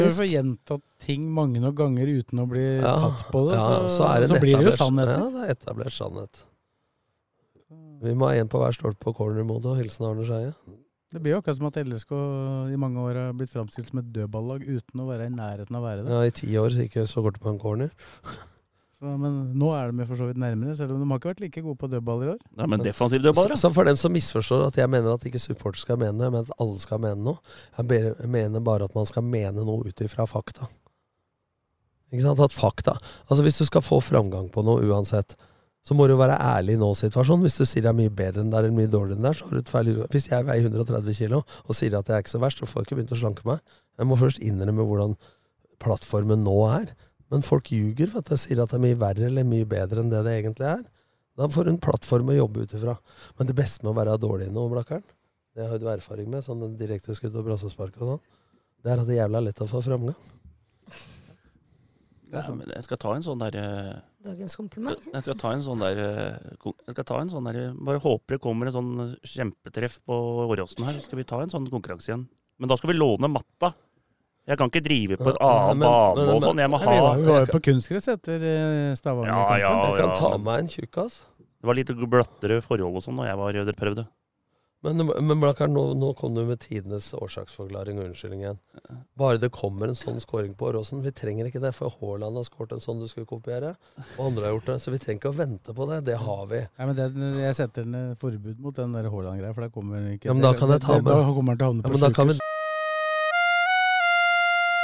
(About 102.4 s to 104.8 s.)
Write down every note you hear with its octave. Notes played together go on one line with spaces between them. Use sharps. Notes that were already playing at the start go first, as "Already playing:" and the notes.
Already playing: D#5
F5
F#5
F5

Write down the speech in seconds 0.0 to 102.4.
det er jo for gjentatt ting mange nok ganger uten å bli Ja, tatt på det, ja, så, så, det så blir det jo sannhet. Ja, det er etablert sannhet. Vi må ha én på hver stolpe på cornermode og hilsen Arne Skeie. Det blir jo akkurat som at LSK i mange år har blitt framstilt som et dødballag uten å være i nærheten av å være det. Ja, I ti år så gikk jeg så kort på en corner. Så, men nå er de for så vidt nærmere, selv om de har ikke vært like gode på dødball i år. Nei, men defensiv dødballer, Så, så for dem som misforstår at jeg mener at ikke supporter skal mene noe, jeg mener at alle skal mene noe. Jeg jeg mener bare at man skal mene noe ut ifra fakta. Ikke sant? At fakta Altså Hvis du skal få framgang på noe uansett, så må du være ærlig i nå-situasjonen. Hvis du sier det er mye bedre enn der eller mye dårligere enn der, så har du et feil utgangspunkt. Hvis jeg veier 130 kilo og sier at jeg er ikke så verst, så får jeg ikke begynt å slanke meg. Jeg må først innrømme hvordan plattformen nå er. Men folk ljuger for at jeg sier at det er mye verre eller mye bedre enn det det egentlig er. Da får du en plattform å jobbe ut ifra. Men det beste med å være dårlig nå, Blakkern, det har du erfaring med, sånn direkteskudd og brassespark og sånn, det er at det er jævla lett å få framgang. Ja, men jeg skal ta en sånn der eh, Dagens kompliment. Jeg skal ta en sånn der eh, Jeg skal ta en sånn der Bare håper det kommer en sånn kjempetreff på Åråsen her. Så skal vi ta en sånn konkurranse igjen. Men da skal vi låne matta. Jeg kan ikke drive på et annet bane og sånn. Jeg må ha vi var jo på kunstgress etter eh, Stavanger. Ja, Ja, ja, Jeg kan ta meg en tjukkas. Det var litt bløttere forhold og sånn da jeg var prøvde. Men, men Blakkar, nå, nå kom du med tidenes årsaksforklaring og unnskyldning igjen. Bare det kommer en sånn scoring på Åråsen. Vi trenger ikke det, for Haaland har skåret en sånn du skulle kopiere. Og andre har gjort det. Så vi trenger ikke å vente på det. Det har vi. Nei, men det, Jeg setter en forbud mot den der Haaland-greia, for da kommer ikke Ja, men da kan jeg ta med- Da kommer han til å havne Ja, men da kan vi